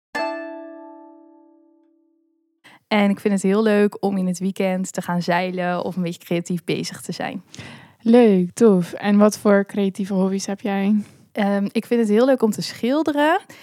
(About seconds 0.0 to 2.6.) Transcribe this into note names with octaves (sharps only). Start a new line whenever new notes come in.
D4 E4 A5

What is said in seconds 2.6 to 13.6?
En ik vind het heel leuk om in het weekend te gaan zeilen of een beetje creatief bezig te zijn. Leuk, tof. En wat voor creatieve hobby's heb jij? Ehm, ik vind het heel leuk om te schilderen